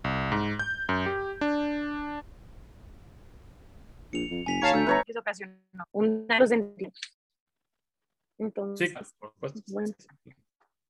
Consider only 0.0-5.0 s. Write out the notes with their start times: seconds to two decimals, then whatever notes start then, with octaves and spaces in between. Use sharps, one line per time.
0.04 C2
0.32 G#2
0.59 G6
0.89 F#2
1.06 G4
1.41 D4
4.13 A#1 C#7 F7
4.31 F2
4.46 F#1 G#5 B6 F7
4.62 D#2 C#5 F5 A5 A#5 C#7
4.74 D2 A3 E6 G6
4.87 G1 B4 C#5 A#5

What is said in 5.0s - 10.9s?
que se ocasionó un daño Entonces, sí, por supuesto. Bueno.